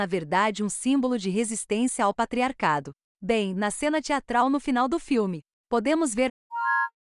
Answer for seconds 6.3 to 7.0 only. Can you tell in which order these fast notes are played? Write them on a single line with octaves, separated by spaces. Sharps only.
A#5 F6 C6 G#6